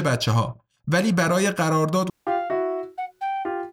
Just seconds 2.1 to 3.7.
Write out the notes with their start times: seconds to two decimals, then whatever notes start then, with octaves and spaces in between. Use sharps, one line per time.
2.27 F4 G4 F5
2.50 E4 F#4
2.98 F#5
3.21 G5
3.45 F4 G4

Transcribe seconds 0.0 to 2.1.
بچه ها ولی برای قرارداد